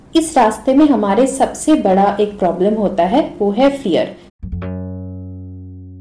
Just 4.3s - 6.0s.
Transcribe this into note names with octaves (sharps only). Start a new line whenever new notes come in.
F#2
F2
F#2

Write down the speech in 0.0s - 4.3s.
इस रास्ते में हमारे सबसे बड़ा एक प्रॉब्लम होता है, वो है फियर